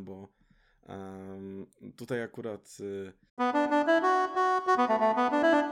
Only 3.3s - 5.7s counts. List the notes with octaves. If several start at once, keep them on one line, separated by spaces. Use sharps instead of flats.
B3
D4
D4
E4
F#4
F#4
F#4
B3
A3
A3
B3
D4
E4
D4